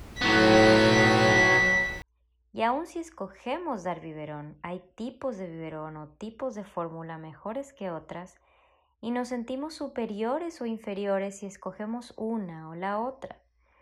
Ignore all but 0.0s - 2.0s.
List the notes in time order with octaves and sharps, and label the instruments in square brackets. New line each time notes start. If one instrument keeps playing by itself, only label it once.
[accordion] A2 [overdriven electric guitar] F#3 B3 [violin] B6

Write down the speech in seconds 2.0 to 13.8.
Y aun si escogemos dar biberón, hay tipos de biberón o tipos de fórmula mejores que otras y nos sentimos superiores o inferiores si escogemos una o la otra.